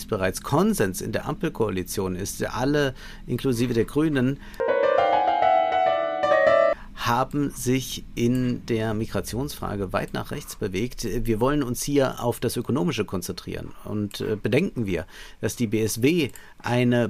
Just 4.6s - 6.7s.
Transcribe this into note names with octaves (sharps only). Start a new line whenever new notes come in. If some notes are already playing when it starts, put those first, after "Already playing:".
Already playing: A#4 C5
B4 C#5
C5 D5
F5 G5
F#5 G#5
F5 G5
E5 F#5
E5 F#5
D5 E5
D5
C#5 D#5
D5 E5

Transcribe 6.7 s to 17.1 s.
haben sich in der Migrationsfrage weit nach rechts bewegt. Wir wollen uns hier auf das Ökonomische konzentrieren und äh, bedenken wir, dass die BSW eine